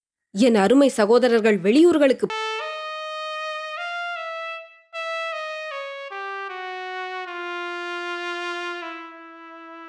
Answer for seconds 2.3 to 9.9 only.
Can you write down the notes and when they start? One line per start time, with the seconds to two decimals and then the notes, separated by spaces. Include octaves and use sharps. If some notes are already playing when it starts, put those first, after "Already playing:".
Already playing: A4
2.61 D#5
3.78 F5
4.16 E5
4.94 E5
5.33 D#5
5.71 C#5
6.11 G4
6.50 F#4
7.27 F4
8.82 E4